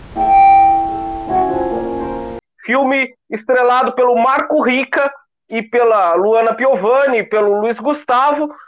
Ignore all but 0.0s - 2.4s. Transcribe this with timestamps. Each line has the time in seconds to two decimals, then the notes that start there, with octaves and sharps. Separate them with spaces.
0.15 E4 A4 G5 C#6
0.89 A4
1.27 C#4 E4 F#4 G#5
1.49 F3 G#5
1.70 A#3 C#4 D5
1.99 A#4 C5